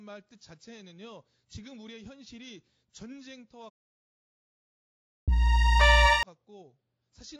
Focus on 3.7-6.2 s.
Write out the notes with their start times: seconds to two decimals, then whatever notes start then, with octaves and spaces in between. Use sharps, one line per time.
5.28 A#1 A#5
5.79 D5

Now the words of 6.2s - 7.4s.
같고 사실